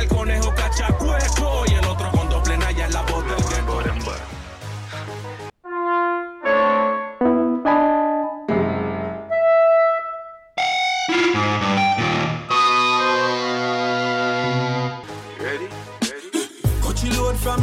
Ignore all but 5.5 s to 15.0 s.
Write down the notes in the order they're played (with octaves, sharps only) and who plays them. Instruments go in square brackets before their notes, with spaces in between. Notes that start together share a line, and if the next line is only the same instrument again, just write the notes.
[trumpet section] F4
[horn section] A3 C#5 [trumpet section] C4 D4 E4
[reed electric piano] B3 E4
D4 D#5 G#5 A5 B5
[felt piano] F#1 C3 G#3
[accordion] E5
[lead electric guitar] F5 F#5
E4 F4
G#2
G2
G5
D#2 A#2
[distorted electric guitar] B2 [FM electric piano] C#6 [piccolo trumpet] D#6
[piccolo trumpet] C5
F5
[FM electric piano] C3